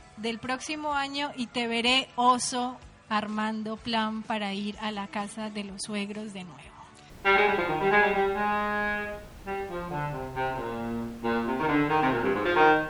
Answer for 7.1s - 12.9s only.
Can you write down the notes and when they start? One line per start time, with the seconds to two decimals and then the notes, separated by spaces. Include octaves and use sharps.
7.25 G3
7.36 G#3
7.47 G3
7.58 F3
7.69 D#3
7.80 G3
7.91 G#3
8.03 G3
8.13 G3
8.35 G#3
9.47 G3
9.68 F3
9.91 D3
10.12 C3
10.36 C3
10.53 C3
10.57 A#2
11.24 A#2
11.46 C3
11.59 D#3
11.69 D3
11.90 D#3
12.02 C3
12.12 A#2
12.20 F2
12.23 G2
12.35 G#2
12.45 F3
12.56 D#3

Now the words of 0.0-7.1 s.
del próximo año y te veré oso armando plan para ir a la casa de los suegros de nuevo.